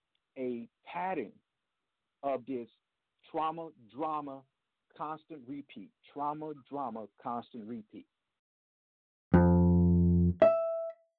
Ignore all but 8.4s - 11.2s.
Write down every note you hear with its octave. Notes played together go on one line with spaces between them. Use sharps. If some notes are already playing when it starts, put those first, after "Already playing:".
F2
E5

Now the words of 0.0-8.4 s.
a pattern of this trauma, drama, constant repeat, trauma, drama, constant repeat.